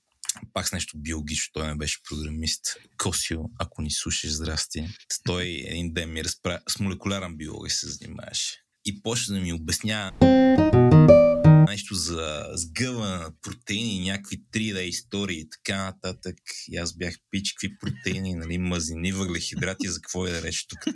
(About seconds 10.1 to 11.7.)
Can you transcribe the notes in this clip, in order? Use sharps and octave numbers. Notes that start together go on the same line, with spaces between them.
C4
D#4
B2
D#3
D5
D#3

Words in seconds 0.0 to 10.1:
пак с нещо биологично, той не беше програмист. Косио, ако ни слушаш, здрасти. Той един ден ми разправя, с молекулярен биология се занимаваше и почна да ми обяснява